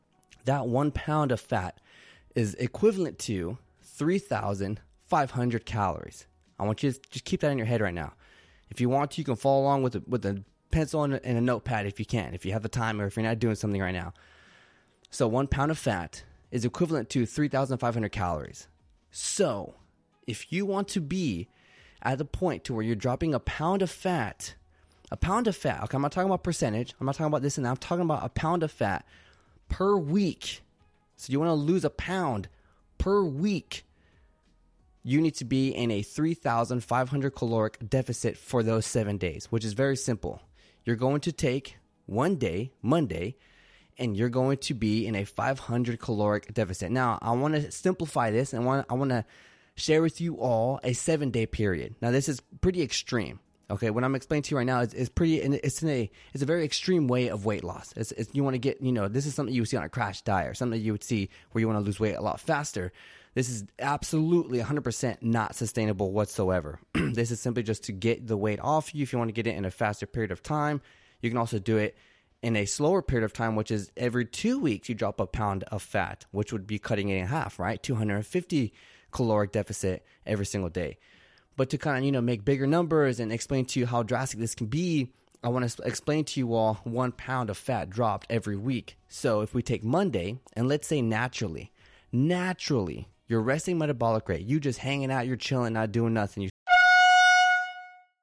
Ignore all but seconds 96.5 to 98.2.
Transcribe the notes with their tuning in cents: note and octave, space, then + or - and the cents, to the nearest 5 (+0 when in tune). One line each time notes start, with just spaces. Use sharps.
F#5 -25